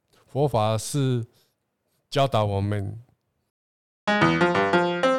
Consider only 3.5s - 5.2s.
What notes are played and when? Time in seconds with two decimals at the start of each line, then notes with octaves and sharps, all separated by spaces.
4.07 G#3
4.21 E2
4.41 F3
4.55 G2
4.73 F3
5.03 C4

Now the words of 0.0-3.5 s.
佛法是教导我们